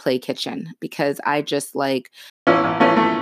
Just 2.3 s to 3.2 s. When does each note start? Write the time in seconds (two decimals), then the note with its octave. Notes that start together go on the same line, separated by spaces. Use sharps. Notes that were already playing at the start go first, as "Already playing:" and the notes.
2.47 A1 C#4 E4
2.64 A1
2.80 E3 A3 C#4
2.97 A3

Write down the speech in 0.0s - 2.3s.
play kitchen because I just like